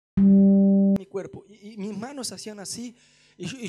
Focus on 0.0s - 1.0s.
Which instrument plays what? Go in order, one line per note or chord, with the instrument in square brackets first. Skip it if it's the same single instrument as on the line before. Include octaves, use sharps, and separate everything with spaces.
[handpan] G3